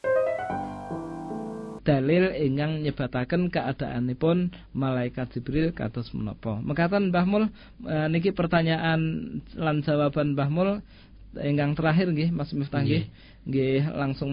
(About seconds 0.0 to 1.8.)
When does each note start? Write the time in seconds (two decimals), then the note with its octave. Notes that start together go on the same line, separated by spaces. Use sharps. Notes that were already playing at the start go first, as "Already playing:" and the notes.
0.04 C5
0.16 D#5
0.26 E5
0.39 F#5
0.50 G1 G5
0.90 E3
1.30 A3